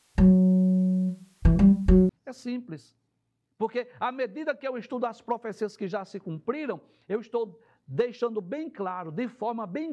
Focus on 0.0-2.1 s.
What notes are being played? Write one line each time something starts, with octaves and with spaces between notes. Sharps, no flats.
F#3
E3
G3
F#3